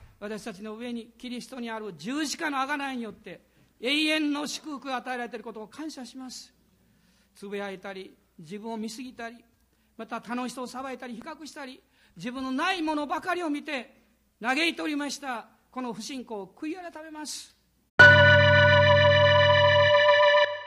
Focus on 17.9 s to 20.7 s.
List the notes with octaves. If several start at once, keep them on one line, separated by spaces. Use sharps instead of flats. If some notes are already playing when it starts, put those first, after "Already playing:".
G2 C#3 D5 B5 F#6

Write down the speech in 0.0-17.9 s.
私たちの上にキリストにある十字架の贖いによって永遠の祝福が与えられていることを感謝します。つぶやいたり自分を見過ぎたりまた他の人を裁いたり比較したり自分のないものばかりを見て嘆いておりましたこの不信仰を悔い改めます。